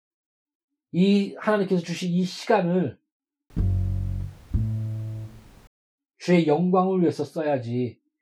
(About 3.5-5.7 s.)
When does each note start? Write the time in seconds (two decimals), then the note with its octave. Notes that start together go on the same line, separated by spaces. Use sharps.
3.57 F#1 C#3
4.54 A2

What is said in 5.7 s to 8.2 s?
주의 영광을 위해서 써야지.